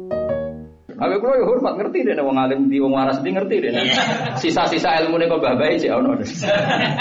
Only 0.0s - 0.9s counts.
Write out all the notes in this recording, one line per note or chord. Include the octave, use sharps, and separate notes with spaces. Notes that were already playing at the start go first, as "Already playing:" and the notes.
Already playing: F#3
D#2 D#5
D#2 C#5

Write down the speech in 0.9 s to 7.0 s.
Aku kulo yo hormat ngerti dene wong alim di wong waras di ngerti dene. Sisa-sisa ilmune kok babai sih ono.